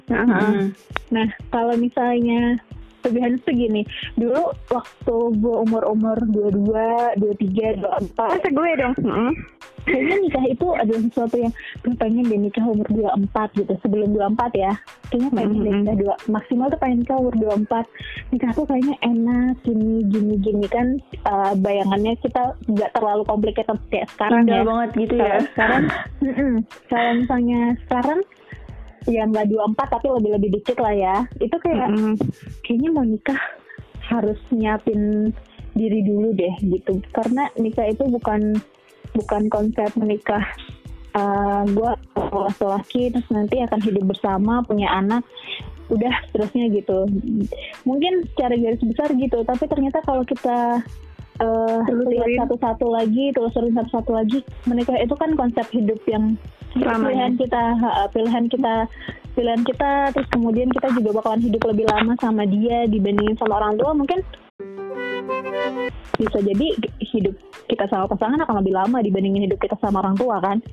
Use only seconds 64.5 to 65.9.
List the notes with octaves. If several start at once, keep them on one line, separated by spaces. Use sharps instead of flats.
G3
G4
C5
C4 B4
G3
G3 C5
G4 C5
B4 D5
C4
B4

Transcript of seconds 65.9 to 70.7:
bisa jadi hidup kita sama pasangan akan lebih lama dibandingin hidup kita sama orang tua kan.